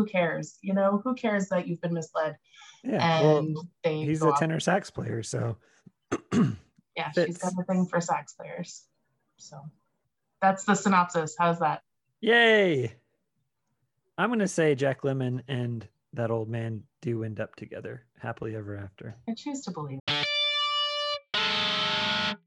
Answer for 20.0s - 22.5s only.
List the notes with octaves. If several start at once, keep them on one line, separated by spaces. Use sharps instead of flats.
D3 A4
D5
G#3 A4